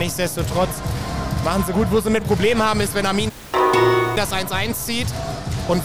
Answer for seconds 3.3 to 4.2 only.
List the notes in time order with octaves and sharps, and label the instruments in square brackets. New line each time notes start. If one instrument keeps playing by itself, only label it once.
[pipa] C3 D#3 B3 [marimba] F#4 B4 B5
[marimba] A#2 F4 A#6 [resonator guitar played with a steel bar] F#4